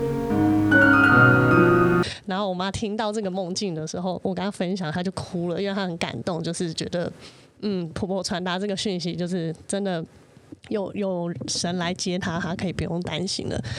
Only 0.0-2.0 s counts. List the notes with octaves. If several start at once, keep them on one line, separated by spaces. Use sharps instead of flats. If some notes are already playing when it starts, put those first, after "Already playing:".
Already playing: C#3 A#3
G#2
C#4 F#6
F6
D#6
F6
B2
F3 D#6